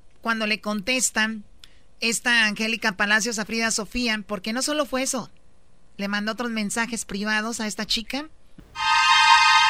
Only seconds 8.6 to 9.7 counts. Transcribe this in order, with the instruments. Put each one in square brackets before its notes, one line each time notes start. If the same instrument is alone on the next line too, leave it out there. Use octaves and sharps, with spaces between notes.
[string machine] A5 A#5 C6 D#6 G6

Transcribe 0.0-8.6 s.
cuando le contestan esta Angélica Palacios a Frida Sofía, porque no solo fue eso, le mandó otros mensajes privados a esta chica,